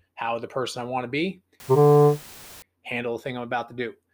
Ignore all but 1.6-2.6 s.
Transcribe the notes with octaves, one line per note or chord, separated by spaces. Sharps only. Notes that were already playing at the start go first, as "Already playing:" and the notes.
C3
D3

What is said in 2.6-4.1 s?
Handle the thing I'm about to do.